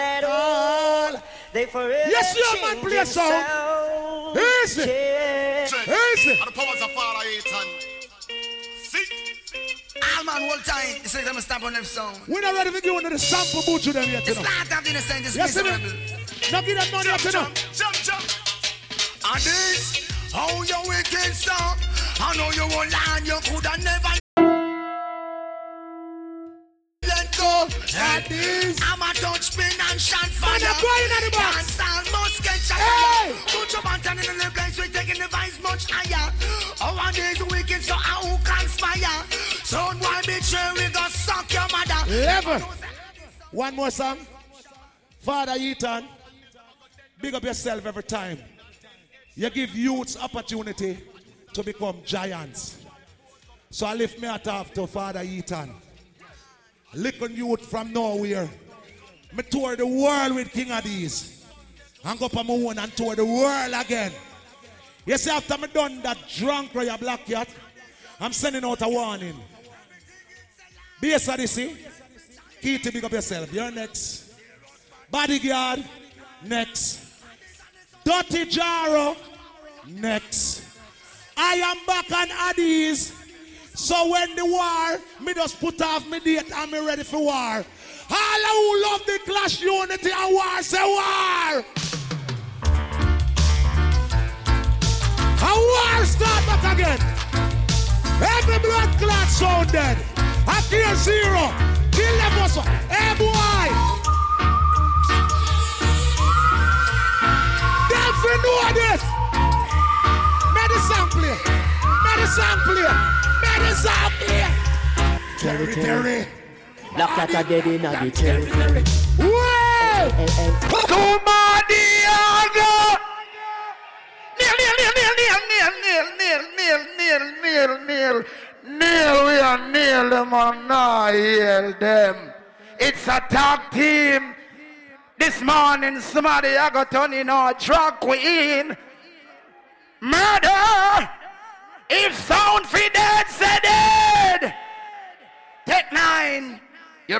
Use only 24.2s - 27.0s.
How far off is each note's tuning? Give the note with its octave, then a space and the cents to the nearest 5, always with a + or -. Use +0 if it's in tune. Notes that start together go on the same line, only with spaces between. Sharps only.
E4 +0 F5 +0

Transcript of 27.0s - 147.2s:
let go. And this, I'm a touch spin and shot fire. Man, going at the box. Dance all must get shot. Hey! Put your button in the place, we're taking the vibes much higher. Our days wicked, so how who conspire? So why be sure we go suck your mother? Level. One more song. Father Ethan, big up yourself every time. You give youths opportunity to become giants. So I lift me hat off to Father Ethan. Little youth from nowhere. Me tour the world with King Addies. And go up on my own and tour the world again. You see, after me done that drunk royal black cat, I'm sending out a warning. Be a see? Keep to big up yourself. You're next. Bodyguard, next. Dirty Jaro, next. I am back on Addies. So when the war, me just put off me date and me ready for war. All who love the clash unity and war, say war. A war start back again. Every blood clot sound dead. I kill zero. Kill them also. Hey boy. Them fi know this. Medicine play. Medicine play. Medicine play. Terry, Terry. Black cat a dead in a the territory. Way. Somebody Kneel, kneel, kneel, kneel, kneel, kneel, kneel, kneel, kneel, kneel, kneel, kneel. We are kneel them and not heal them. It's a tag team. This morning, somebody I got turn in a drag queen. Murder. If sound fi dead, say dead. Take nine. Your